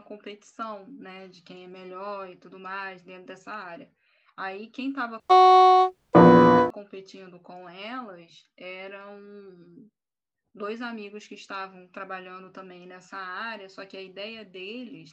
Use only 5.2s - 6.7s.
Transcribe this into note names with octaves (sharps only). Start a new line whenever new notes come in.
F#4
A#1 E2 B4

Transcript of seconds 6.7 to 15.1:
competindo com elas eram dois amigos que estavam trabalhando também nessa área, só que a ideia deles,